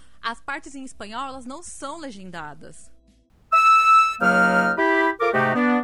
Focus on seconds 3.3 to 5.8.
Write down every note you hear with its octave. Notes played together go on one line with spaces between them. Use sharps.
E6
C#2 F#3 A#3 D#4 F6
E4 G4 B5
F4 A4 A#4 D6
G#2 C3 A3 D#4 F#4 G4
B3 D4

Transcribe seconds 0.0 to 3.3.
As partes em espanhol, elas não são legendadas.